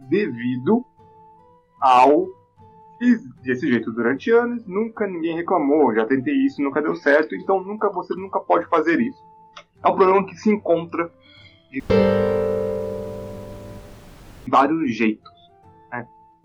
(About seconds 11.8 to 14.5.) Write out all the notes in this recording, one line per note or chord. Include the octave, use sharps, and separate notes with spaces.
G#2 G3 B3 A4 A#4 C5